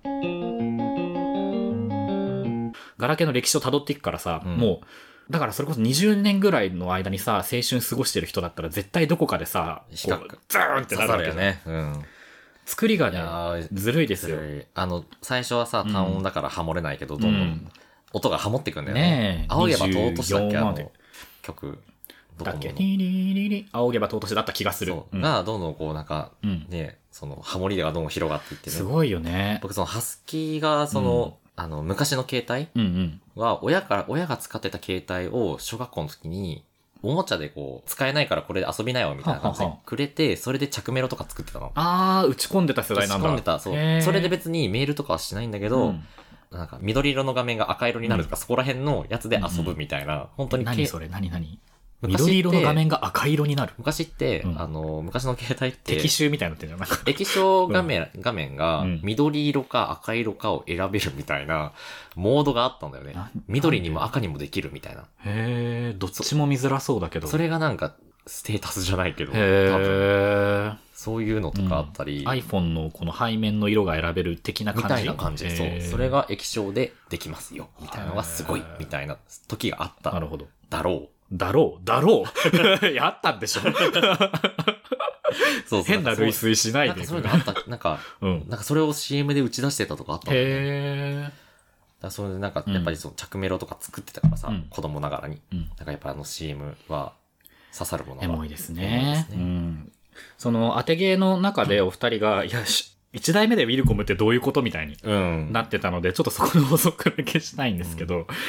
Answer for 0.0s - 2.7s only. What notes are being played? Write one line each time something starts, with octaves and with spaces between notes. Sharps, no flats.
C#4
F3
A#3
A#2
C#4
F3
C#4
G3
A#3
G#2
C#4
G3
C2
A#2